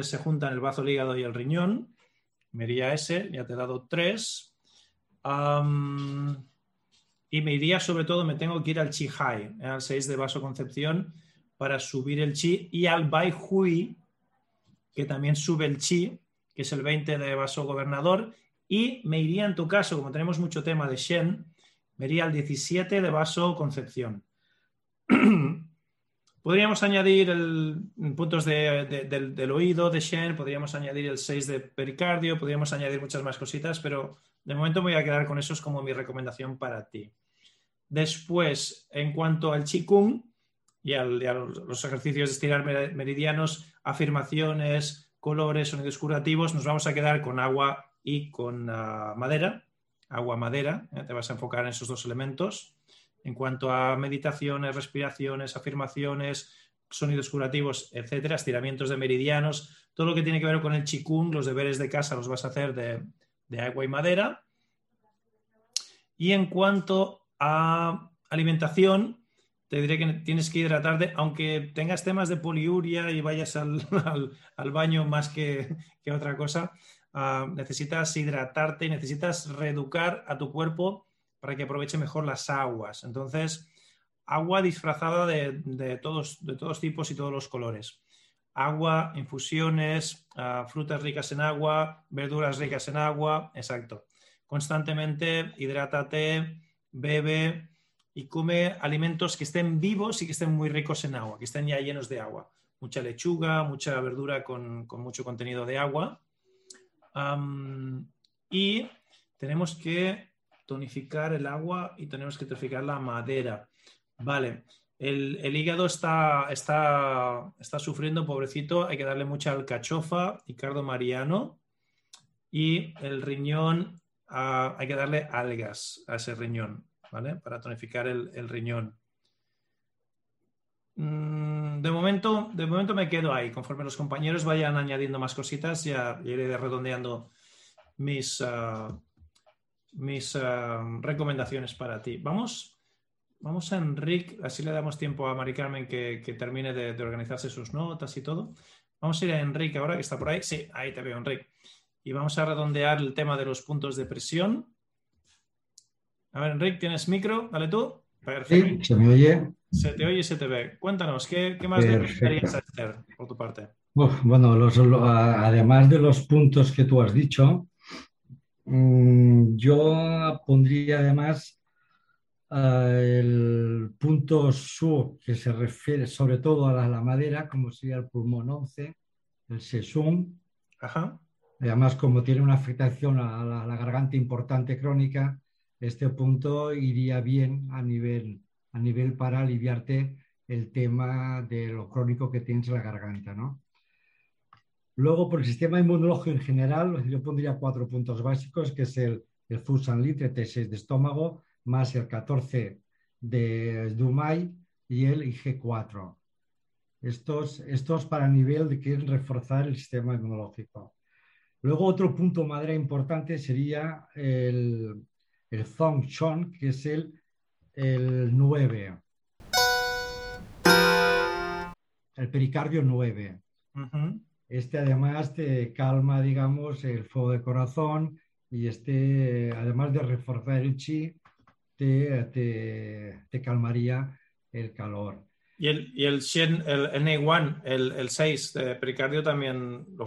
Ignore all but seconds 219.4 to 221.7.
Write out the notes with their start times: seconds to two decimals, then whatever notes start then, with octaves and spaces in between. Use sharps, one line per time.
219.54 B4 F#5
220.66 F3 G4 A#4 B4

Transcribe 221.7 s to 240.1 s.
el pericardio 9. Este además te calma, digamos, el fuego de corazón y este, además de reforzar el chi, te, te, calmaría el calor. Y el, y el Shen, el, el 1 el, el 6 de pericardio también lo